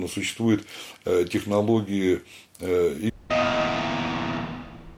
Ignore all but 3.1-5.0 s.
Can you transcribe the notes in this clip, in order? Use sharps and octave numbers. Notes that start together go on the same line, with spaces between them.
E2 A#2 D#5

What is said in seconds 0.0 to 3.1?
но существует э, технологии и